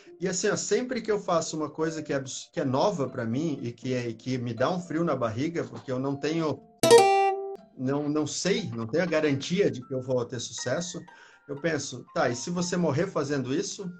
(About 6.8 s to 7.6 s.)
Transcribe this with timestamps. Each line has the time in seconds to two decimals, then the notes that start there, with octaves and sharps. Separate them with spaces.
6.83 E4
6.91 A#4
6.98 G4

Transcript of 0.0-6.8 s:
E assim, ó, sempre que eu faço uma coisa que é, que é nova para mim e que, é, que me dá um frio na barriga, porque eu não tenho,